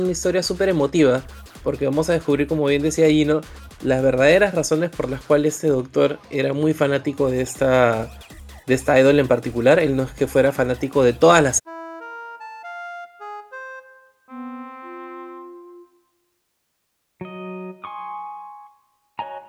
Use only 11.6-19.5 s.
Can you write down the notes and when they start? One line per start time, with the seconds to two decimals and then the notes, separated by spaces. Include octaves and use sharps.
11.66 E4
12.00 A#4
12.40 A5
12.63 F5
13.20 G#4
13.52 C5
14.29 B3 C4
14.83 F4
17.21 F#3 D#5
17.84 G#5 C6 C#6 D#6
19.19 F#4 C#5 D#5 G#5 A#5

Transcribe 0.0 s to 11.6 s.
en una historia súper emotiva, porque vamos a descubrir, como bien decía Gino, las verdaderas razones por las cuales este doctor era muy fanático de esta, de esta idol en particular. Él no es que fuera fanático de todas las